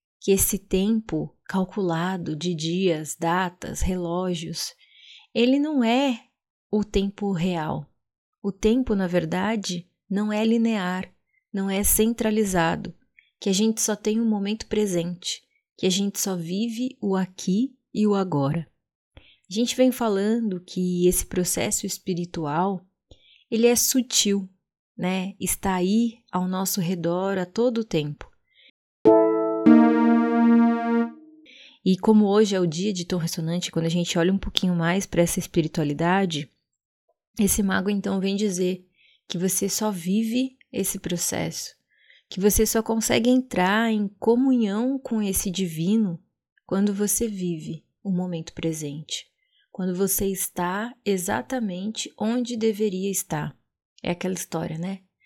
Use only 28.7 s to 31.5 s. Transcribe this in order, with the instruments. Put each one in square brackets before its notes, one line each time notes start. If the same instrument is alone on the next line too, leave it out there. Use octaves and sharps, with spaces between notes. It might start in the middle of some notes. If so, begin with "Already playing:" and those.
[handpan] E4 A4
[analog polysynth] A#3 [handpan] D#4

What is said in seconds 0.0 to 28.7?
que esse tempo calculado de dias, datas, relógios, ele não é o tempo real. O tempo, na verdade, não é linear, não é centralizado, que a gente só tem o um momento presente, que a gente só vive o aqui e o agora. A gente vem falando que esse processo espiritual, ele é sutil, né? Está aí ao nosso redor a todo tempo.